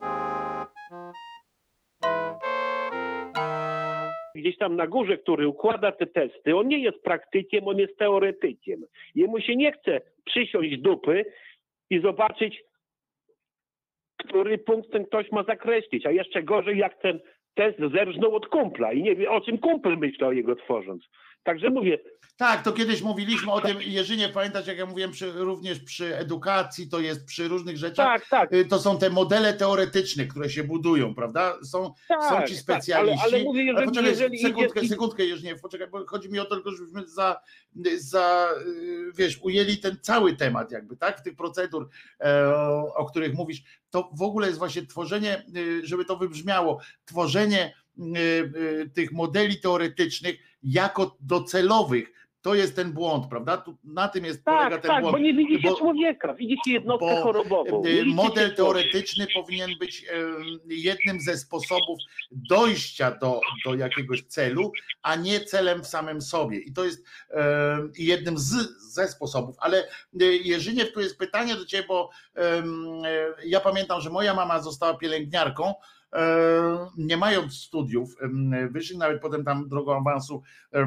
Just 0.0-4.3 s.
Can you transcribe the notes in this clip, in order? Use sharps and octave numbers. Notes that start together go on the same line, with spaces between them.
D#2 G#3 C4 G#4
G#5
F3
A#5
G#2 E3 B4 E5 C6
A#3 A4 C5 C#5
F2 C4 A#4
D#3 E5 G5 B5 F6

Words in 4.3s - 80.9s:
gdzieś tam na górze, który układa te testy, on nie jest praktykiem, on jest teoretykiem. Jemu się nie chce przysiąść dupy i zobaczyć, który punkt ten ktoś ma zakreślić. A jeszcze gorzej, jak ten test zerżnął od kumpla i nie wie, o czym kumpel myślał jego tworząc. Także mówię, Tak, to kiedyś mówiliśmy o tym, Jerzynie, pamiętasz, jak ja mówiłem przy, również przy edukacji, to jest przy różnych rzeczach, tak, tak, y, to są te modele teoretyczne, które się budują, prawda? Są, tak, są ci tak, specjaliści. ale, ale mówię, jeżeli, poczekaj, jeżeli sekundkę, idzie, sekundkę, Jerzynie, poczekaj, bo chodzi mi o to tylko, żebyśmy za, za, y, wiesz, ujęli ten cały temat jakby, tak? Tych procedur, e, o których mówisz, to w ogóle jest właśnie tworzenie, y, żeby to wybrzmiało, tworzenie tych modeli teoretycznych jako docelowych. To jest ten błąd, prawda? Tu, na tym jest polega tak, ten tak, błąd. bo nie widzi się bo- człowieka, widzi się jednostkę bo, chorobową. Model teoretyczny powinien być jednym ze sposobów dojścia do, do jakiegoś celu, a nie celem w samym sobie. I to jest jednym z, ze sposobów. Ale Jerzyniew, tu jest pytanie do Ciebie, bo ja pamiętam, że moja mama została pielęgniarką, nie mając studiów wyższych, nawet potem tam drogą awansu